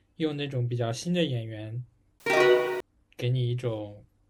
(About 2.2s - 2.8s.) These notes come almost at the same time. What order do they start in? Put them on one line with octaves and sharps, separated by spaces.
A#4 G4 D#5 F#4 B4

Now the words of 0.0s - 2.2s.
用那种比较新的演员，